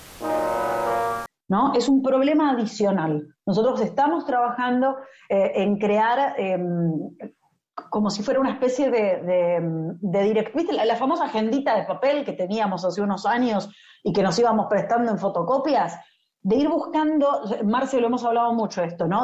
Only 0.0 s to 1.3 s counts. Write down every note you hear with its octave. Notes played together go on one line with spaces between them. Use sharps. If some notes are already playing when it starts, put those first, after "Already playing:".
A#2 F#3 D#4
B3
A#3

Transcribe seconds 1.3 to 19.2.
¿no? Es un problema adicional. Nosotros estamos trabajando eh, en crear em, como si fuera una especie de, de, La, famosa agendita de papel que teníamos hace unos años y que nos íbamos prestando en fotocopias, de ir buscando, Marce, lo hemos hablado mucho esto, ¿no?